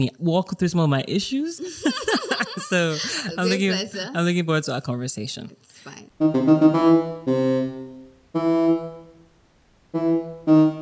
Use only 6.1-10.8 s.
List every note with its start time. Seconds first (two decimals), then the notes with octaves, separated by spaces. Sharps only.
6.21 D#3
6.34 C3
6.47 D#3
6.61 D#3
6.74 E3
7.27 C3
8.35 E3
9.94 E3
10.47 D#3